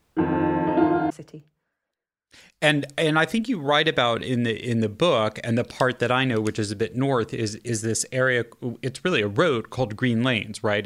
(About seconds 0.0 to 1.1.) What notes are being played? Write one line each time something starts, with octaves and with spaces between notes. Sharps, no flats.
F2 D#3
D#4
G#2 D#3 F4